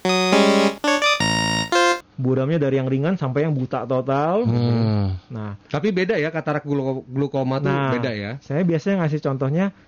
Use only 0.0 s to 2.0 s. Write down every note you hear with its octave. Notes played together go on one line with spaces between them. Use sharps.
F#3 D#6
G3 G#3 C#4
D4 C#5
D5 D6 D#6
A1 A#5 A#6
F4 C5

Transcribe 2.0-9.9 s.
Buramnya dari yang ringan sampai yang buta total. Heeh. Nah, Tapi beda ya katarak glu- glukoma tuh nah, beda ya. Saya biasanya ngasih contohnya